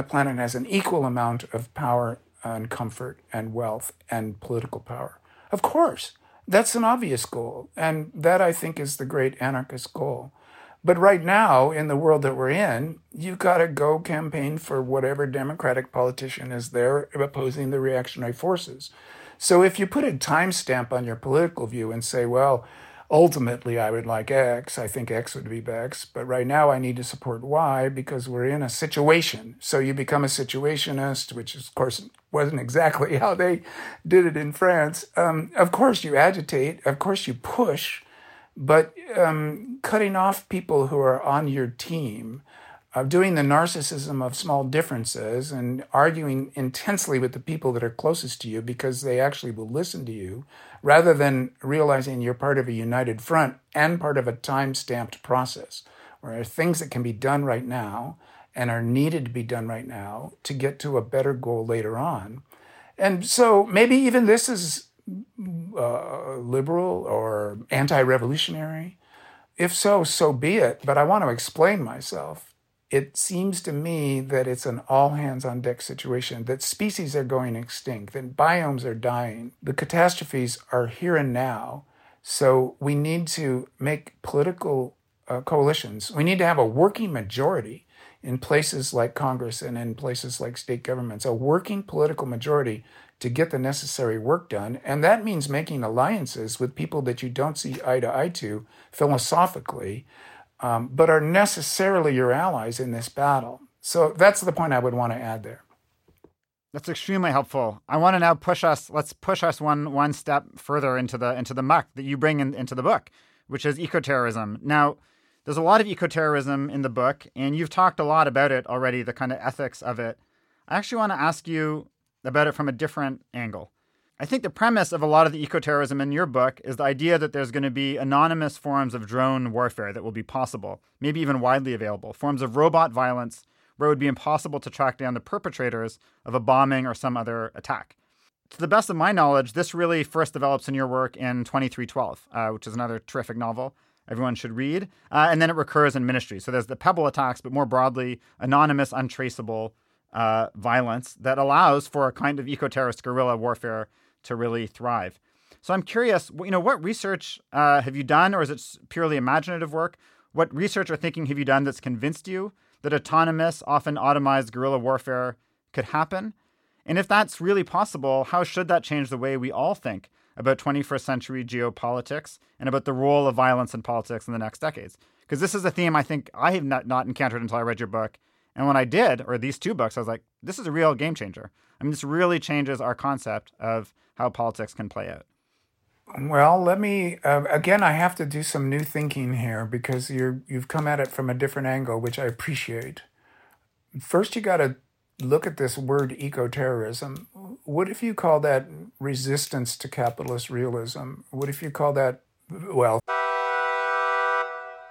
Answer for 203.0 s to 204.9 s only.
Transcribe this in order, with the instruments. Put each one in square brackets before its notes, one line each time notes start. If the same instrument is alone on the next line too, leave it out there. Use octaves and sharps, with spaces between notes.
[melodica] G4 B4 E5 F#5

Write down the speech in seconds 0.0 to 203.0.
the planet has an equal amount of power and comfort and wealth and political power. Of course, that's an obvious goal. And that I think is the great anarchist goal. But right now, in the world that we're in, you've got to go campaign for whatever Democratic politician is there opposing the reactionary forces. So if you put a timestamp on your political view and say, well, ultimately I would like X, I think X would be best, but right now I need to support Y because we're in a situation. So you become a situationist, which of course wasn't exactly how they did it in France. Um, of course you agitate, of course you push, but um, cutting off people who are on your team of doing the narcissism of small differences and arguing intensely with the people that are closest to you because they actually will listen to you, rather than realizing you're part of a united front and part of a time stamped process where there are things that can be done right now and are needed to be done right now to get to a better goal later on. And so maybe even this is uh, liberal or anti revolutionary. If so, so be it. But I want to explain myself it seems to me that it's an all hands on deck situation, that species are going extinct, that biomes are dying, the catastrophes are here and now. So we need to make political uh, coalitions. We need to have a working majority in places like Congress and in places like state governments, a working political majority to get the necessary work done. And that means making alliances with people that you don't see eye to eye to philosophically um, but are necessarily your allies in this battle. So that's the point I would want to add there. That's extremely helpful. I want to now push us. Let's push us one one step further into the into the muck that you bring in, into the book, which is ecoterrorism. Now, there's a lot of ecoterrorism in the book, and you've talked a lot about it already, the kind of ethics of it. I actually want to ask you about it from a different angle. I think the premise of a lot of the ecoterrorism in your book is the idea that there's going to be anonymous forms of drone warfare that will be possible, maybe even widely available, forms of robot violence where it would be impossible to track down the perpetrators of a bombing or some other attack. To the best of my knowledge, this really first develops in your work in 2312, uh, which is another terrific novel everyone should read. Uh, and then it recurs in ministry. So there's the Pebble attacks, but more broadly, anonymous, untraceable uh, violence that allows for a kind of eco terrorist guerrilla warfare to really thrive. So I'm curious, you know, what research uh, have you done, or is it purely imaginative work? What research or thinking have you done that's convinced you that autonomous, often automized guerrilla warfare could happen? And if that's really possible, how should that change the way we all think about 21st century geopolitics and about the role of violence in politics in the next decades? Because this is a theme I think I have not, not encountered until I read your book. And when I did, or these two books, I was like, this is a real game changer. I mean, this really changes our concept of how politics can play out. Well, let me uh, again. I have to do some new thinking here because you're you've come at it from a different angle, which I appreciate. First, you got to look at this word eco-terrorism. What if you call that resistance to capitalist realism? What if you call that well,